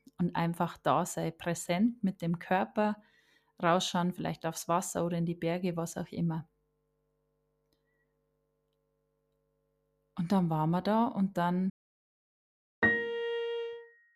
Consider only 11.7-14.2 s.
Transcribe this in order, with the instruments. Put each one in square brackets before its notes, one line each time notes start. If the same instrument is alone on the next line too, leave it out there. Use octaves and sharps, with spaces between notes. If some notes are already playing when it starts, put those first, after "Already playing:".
[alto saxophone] A#4 [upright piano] A#6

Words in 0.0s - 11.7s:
und einfach da sei, präsent mit dem Körper, rausschauen, vielleicht aufs Wasser oder in die Berge, was auch immer. Und dann waren wir da und dann